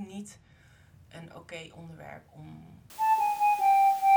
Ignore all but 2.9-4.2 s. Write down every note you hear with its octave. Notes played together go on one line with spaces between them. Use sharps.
A5
G#5
G#5
G5
G5